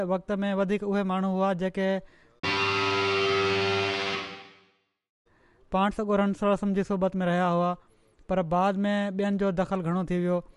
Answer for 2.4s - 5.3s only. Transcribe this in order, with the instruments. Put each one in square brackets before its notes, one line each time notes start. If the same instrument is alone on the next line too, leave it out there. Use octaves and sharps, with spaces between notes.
[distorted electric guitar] G4 B4